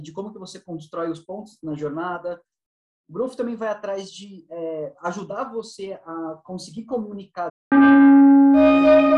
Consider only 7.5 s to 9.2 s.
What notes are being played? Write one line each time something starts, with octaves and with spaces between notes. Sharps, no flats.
C#4
D#5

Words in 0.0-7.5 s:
de como que você constrói os pontos na jornada, o Growth também vai atrás de é, ajudar você a conseguir comunicar